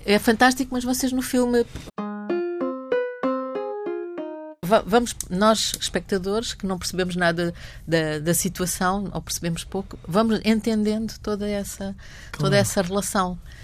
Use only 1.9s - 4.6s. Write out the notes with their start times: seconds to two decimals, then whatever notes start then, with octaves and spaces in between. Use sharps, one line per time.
1.98 G#3
2.30 F4
2.61 C4
2.92 B4
3.23 C4
3.55 G#4
3.86 F4
4.18 D#4